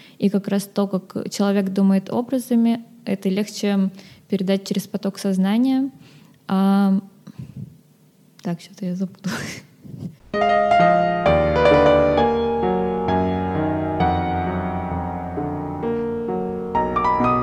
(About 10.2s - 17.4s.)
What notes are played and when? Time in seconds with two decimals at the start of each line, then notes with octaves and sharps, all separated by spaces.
10.34 G#3 D#5
10.41 F5
10.49 D#5
10.71 F5
10.79 F3 D#5
11.26 D#2 D5
11.56 B4
11.65 D5
11.71 D3 B4
11.86 D5
12.17 A#3 G#5
12.63 F#3
13.08 F#2 G#5
13.55 D#3
14.00 F2 F#5
14.46 F#3
14.91 F2
15.37 D3
15.83 A#3
16.28 F#3
16.75 B1 A#5
16.96 D6
17.04 B5
17.20 B2 D#6